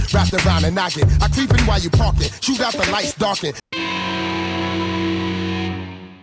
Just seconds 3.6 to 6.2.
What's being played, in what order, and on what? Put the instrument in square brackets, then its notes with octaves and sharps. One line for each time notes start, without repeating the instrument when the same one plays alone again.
[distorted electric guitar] F#2 C5 [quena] E4